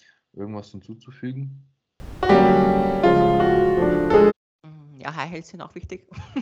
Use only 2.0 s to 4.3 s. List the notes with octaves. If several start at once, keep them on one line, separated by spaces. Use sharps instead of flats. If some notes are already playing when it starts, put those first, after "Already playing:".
F#4
D3 F#3 G3 A#3 C#4 G4
C#3 F3 G#3 F4
F#4
F3 A3 D4
A4
G#3 G#4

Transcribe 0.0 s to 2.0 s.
Irgendwas hinzuzufügen?